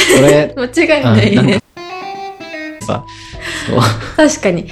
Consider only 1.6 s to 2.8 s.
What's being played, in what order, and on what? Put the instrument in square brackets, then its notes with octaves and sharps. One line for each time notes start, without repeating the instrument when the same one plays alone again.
[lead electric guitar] F4
F#4
G4
G4
E4
D#4